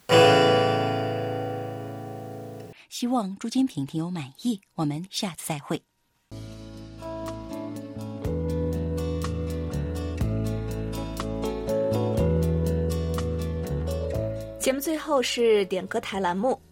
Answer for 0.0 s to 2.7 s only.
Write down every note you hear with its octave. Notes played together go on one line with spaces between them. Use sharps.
A1 E2 A2 C#3 E3